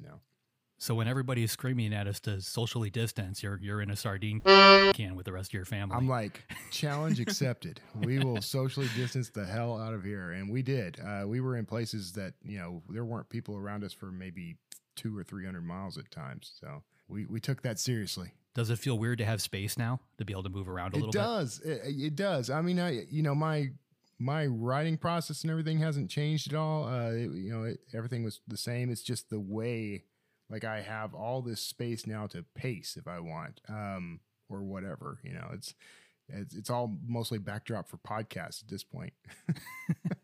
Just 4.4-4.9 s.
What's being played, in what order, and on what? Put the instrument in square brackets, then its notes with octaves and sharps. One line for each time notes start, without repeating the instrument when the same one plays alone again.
[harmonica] G3